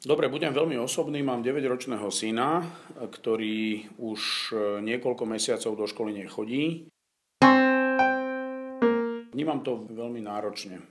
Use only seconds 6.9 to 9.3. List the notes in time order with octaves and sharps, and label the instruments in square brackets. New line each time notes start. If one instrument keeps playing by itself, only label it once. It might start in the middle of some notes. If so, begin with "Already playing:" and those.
[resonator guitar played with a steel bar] C4 [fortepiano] G#5 C6 C#6
[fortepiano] G5
A#3